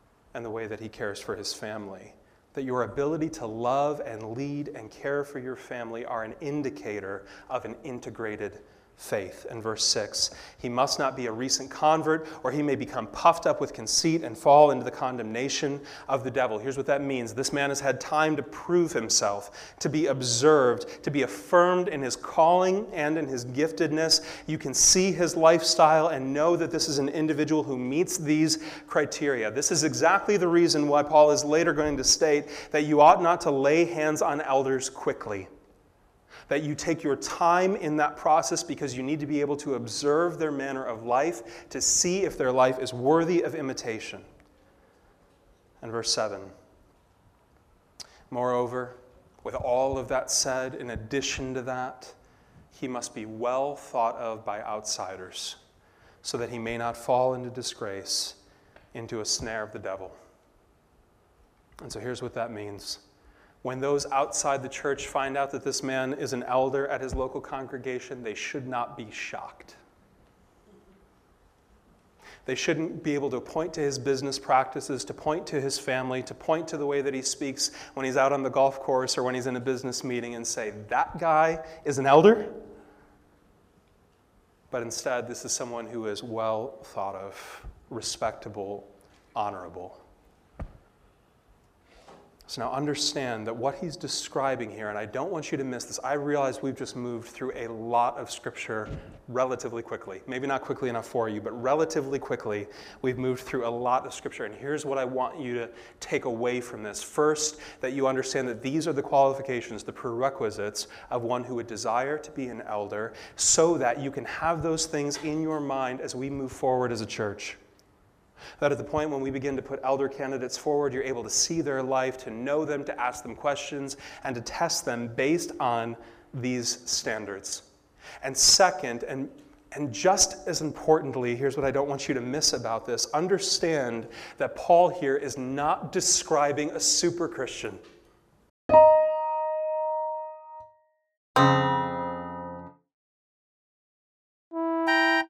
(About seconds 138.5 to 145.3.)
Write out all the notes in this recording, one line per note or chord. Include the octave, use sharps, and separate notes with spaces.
D#5 A#5
F2 C#3 C4
E4
G5 A#5